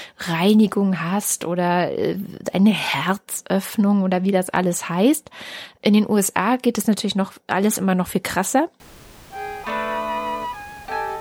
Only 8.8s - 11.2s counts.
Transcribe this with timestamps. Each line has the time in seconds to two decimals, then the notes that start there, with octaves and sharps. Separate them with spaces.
9.32 G#4 G5
9.67 A3 D4 B4 B5 D#6
10.55 G#5
10.88 G4 A4 D#5 G#5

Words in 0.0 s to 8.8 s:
Reinigung hast oder äh, eine Herzöffnung oder wie das alles heißt. In den USA geht es natürlich noch alles immer noch viel krasser.